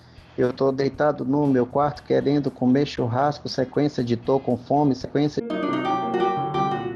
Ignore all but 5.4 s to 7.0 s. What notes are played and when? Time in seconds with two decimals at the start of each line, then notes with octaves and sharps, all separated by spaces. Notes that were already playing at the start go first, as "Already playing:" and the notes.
Already playing: A#3
5.50 F#3 D#4
5.63 D4
5.68 C3 D#4
5.85 F#3 G4
6.02 A#3
6.14 F#4
6.19 F#3 G4
6.37 D3
6.54 C2 G4
6.71 A#2 F#4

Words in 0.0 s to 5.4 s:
Eu tô deitado no meu quarto querendo comer churrasco, sequência de tô com fome, sequência